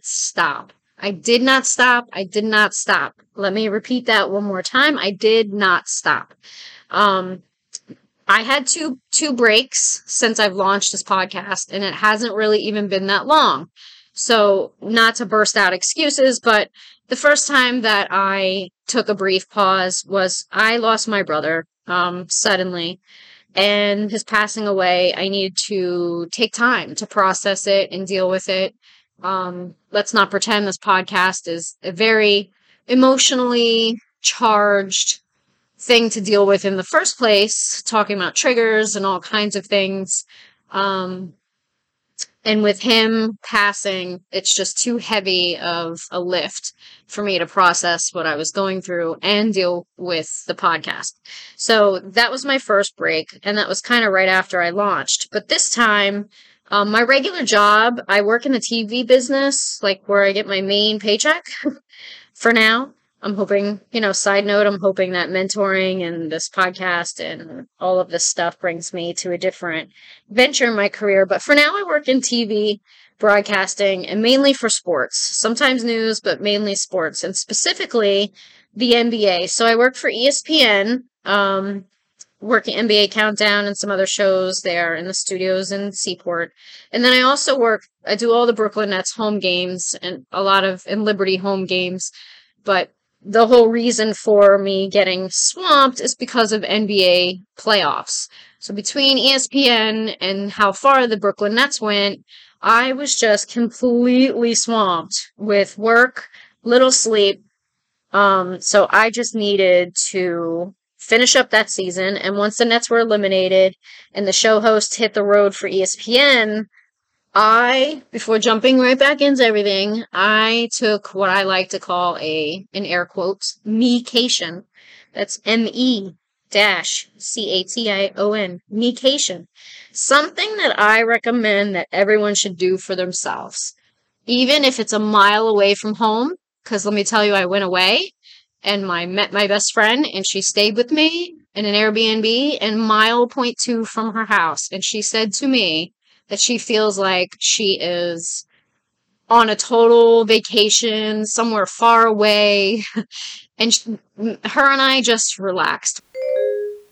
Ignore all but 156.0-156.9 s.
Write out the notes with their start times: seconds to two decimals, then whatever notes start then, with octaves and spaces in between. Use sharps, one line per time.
156.15 C5
156.22 D5
156.29 C5
156.36 G#4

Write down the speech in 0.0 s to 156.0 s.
stop. I did not stop. I did not stop. Let me repeat that one more time. I did not stop. Um, I had two two breaks since I've launched this podcast, and it hasn't really even been that long. So, not to burst out excuses, but the first time that I took a brief pause was I lost my brother um, suddenly, and his passing away. I needed to take time to process it and deal with it. Um, let's not pretend this podcast is a very emotionally charged thing to deal with in the first place, talking about triggers and all kinds of things. Um, and with him passing, it's just too heavy of a lift for me to process what I was going through and deal with the podcast. So that was my first break, and that was kind of right after I launched. But this time, um, my regular job, I work in the TV business, like where I get my main paycheck for now. I'm hoping, you know, side note, I'm hoping that mentoring and this podcast and all of this stuff brings me to a different venture in my career. But for now, I work in TV, broadcasting, and mainly for sports. Sometimes news, but mainly sports, and specifically the NBA. So I work for ESPN, um, working NBA Countdown and some other shows there in the studios in Seaport. And then I also work, I do all the Brooklyn Nets home games and a lot of in Liberty home games. But the whole reason for me getting swamped is because of NBA playoffs. So between ESPN and how far the Brooklyn Nets went, I was just completely swamped with work, little sleep. Um, so I just needed to finish up that season. And once the Nets were eliminated and the show host hit the road for ESPN, I, before jumping right back into everything, I took what I like to call a, in air quotes, mecation. That's M-E dash C-A-T-I-O-N, mecation. Something that I recommend that everyone should do for themselves. Even if it's a mile away from home, because let me tell you, I went away and I met my best friend and she stayed with me in an Airbnb and mile point two from her house. And she said to me, that she feels like she is on a total vacation somewhere far away. and she, her and I just relaxed.